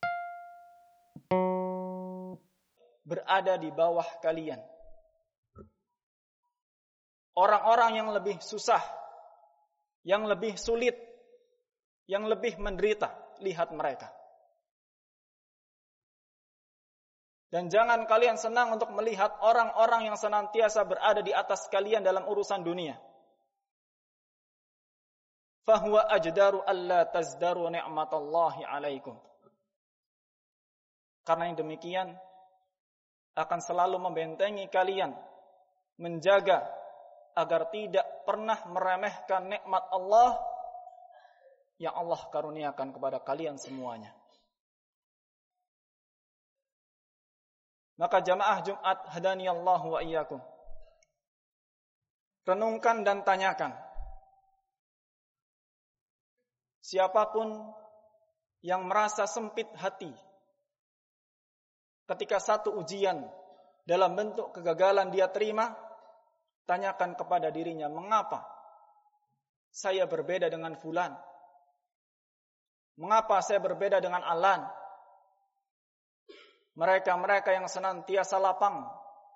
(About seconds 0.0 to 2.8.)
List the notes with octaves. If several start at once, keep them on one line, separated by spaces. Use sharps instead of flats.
F5
F#3